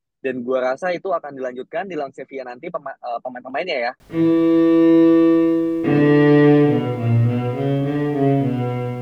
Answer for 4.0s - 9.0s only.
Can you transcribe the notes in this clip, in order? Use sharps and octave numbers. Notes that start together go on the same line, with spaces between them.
E3
D3
B2
A#2
B2
C#3
D3
C#3
B2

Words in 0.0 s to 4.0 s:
Dan gue rasa itu akan dilanjutkan di Sevilla nanti eh, pemain-pemainnya ya.